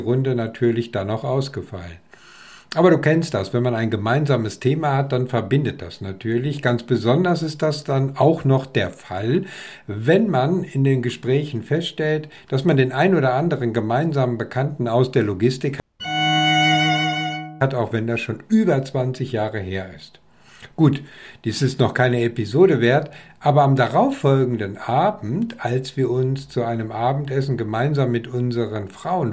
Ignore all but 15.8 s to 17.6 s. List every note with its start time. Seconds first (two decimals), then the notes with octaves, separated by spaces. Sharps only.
16.05 D#3 F#5